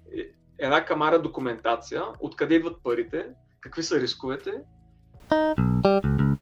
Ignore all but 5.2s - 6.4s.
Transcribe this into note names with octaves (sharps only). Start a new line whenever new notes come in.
D#4
B1
G3
C#2
C#2